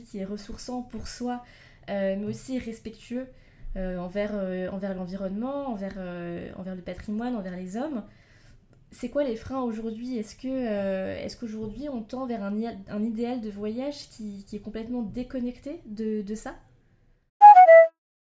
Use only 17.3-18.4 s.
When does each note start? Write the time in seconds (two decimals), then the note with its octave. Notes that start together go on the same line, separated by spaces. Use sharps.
17.42 G#5
17.55 F#5
17.67 E5